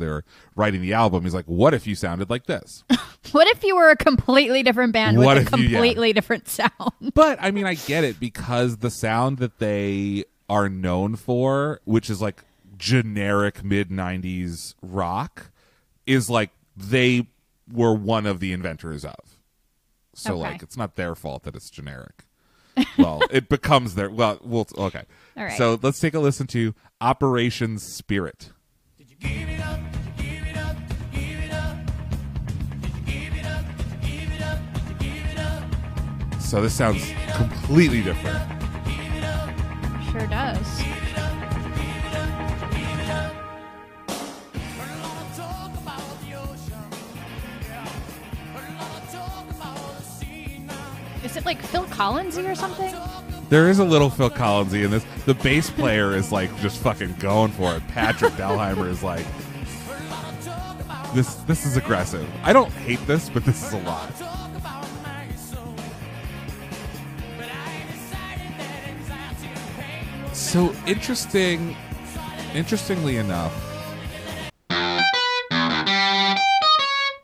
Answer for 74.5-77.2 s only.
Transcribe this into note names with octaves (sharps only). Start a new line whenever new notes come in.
F2
G5
B4
E2
D#2
G3
G5
D#5
C#5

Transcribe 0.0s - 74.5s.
they're writing the album. He's like, "What if you sounded like this?" What if you were a completely different band What with a if you- yeah. completely different sound? but I mean, I get it because the sound that they are known for, which is like generic mid 90s rock, is like they were one of the inventors of. So Okay. like it's not their fault that it's generic. well, it becomes their well, we'll okay. All right. So let's take a listen to Operation Spirit. Did you give it up? Did you give it up? Did you give it up? Did you give it up? Did you give it up? Did you give it up? So this sounds completely different. Sure does. Heard a lot of talk about the ocean. Yeah. Heard a lot of talk about the sea now. Is it like Phil Collinsy or something? There is a little Phil Collinsy in this. The bass player is like just fucking going for it. Patrick Dahlheimer is like this. This is aggressive. I don't hate this, but this is a lot. So interesting. Interestingly enough,